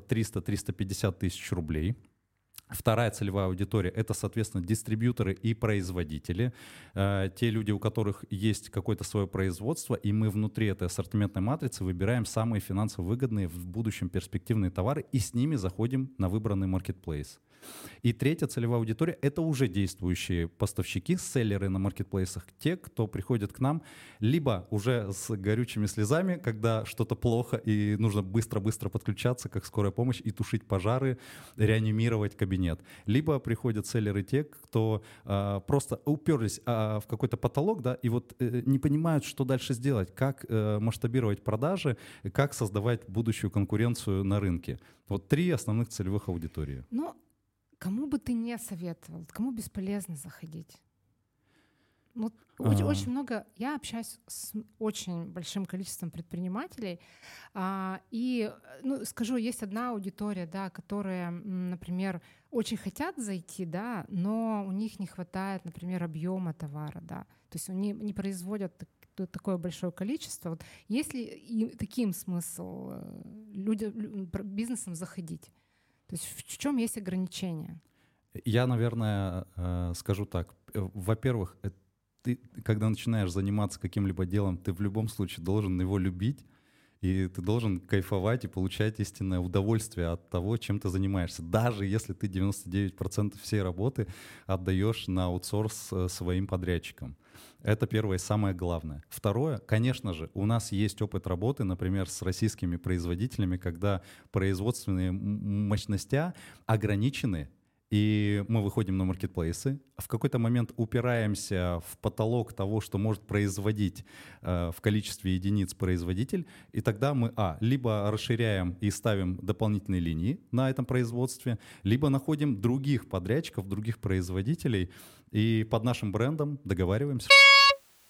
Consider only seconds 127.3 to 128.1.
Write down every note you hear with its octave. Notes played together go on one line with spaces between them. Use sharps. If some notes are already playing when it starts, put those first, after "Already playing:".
Already playing: C#5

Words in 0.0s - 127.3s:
300-350 тысяч рублей. Вторая целевая аудитория— это, соответственно, дистрибьюторы и производители. Э, те люди, у которых есть какое-то свое производство, и мы внутри этой ассортиментной матрицы выбираем самые финансово выгодные в будущем перспективные товары и с ними заходим на выбранный маркетплейс. И третья целевая аудитория— это уже действующие поставщики, селлеры на маркетплейсах, те, кто приходит к нам либо уже с горючими слезами, когда что-то плохо и нужно быстро-быстро подключаться, как скорая помощь, и тушить пожары, реанимировать кабинет. Либо приходят селлеры те, кто э, просто уперлись э, в какой-то потолок, да, и вот э, не понимают, что дальше сделать, как э, масштабировать продажи, как создавать будущую конкуренцию на рынке. Вот три основных целевых аудитории. Ну, Кому бы ты не советовал, кому бесполезно заходить? Ну, очень, очень много. Я общаюсь с очень большим количеством предпринимателей, а, и ну, скажу, есть одна аудитория, да, которая, например, очень хотят зайти, да, но у них не хватает, например, объема товара, да, то есть они не производят такое большое количество. Вот есть ли и таким смысл э, людям, бизнесом заходить? То есть в чем есть ограничения? Я, наверное, э, скажу так. Э, во-первых, э, ты, когда начинаешь заниматься каким-либо делом, ты в любом случае должен его любить, и ты должен кайфовать и получать истинное удовольствие от того, чем ты занимаешься. Даже если ты 99% всей работы отдаешь на аутсорс своим подрядчикам. Это первое и самое главное. Второе, конечно же, у нас есть опыт работы, например, с российскими производителями, когда производственные мощности ограничены и мы выходим на маркетплейсы, в какой-то момент упираемся в потолок того, что может производить э, в количестве единиц производитель, и тогда мы, а, либо расширяем и ставим дополнительные линии на этом производстве, либо находим других подрядчиков, других производителей, и под нашим брендом договариваемся,